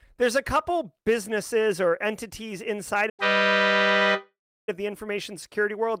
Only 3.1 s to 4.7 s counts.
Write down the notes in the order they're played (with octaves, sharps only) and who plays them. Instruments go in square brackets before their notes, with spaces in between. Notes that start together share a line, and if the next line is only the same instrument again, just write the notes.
[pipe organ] G3 G4 B4 D#5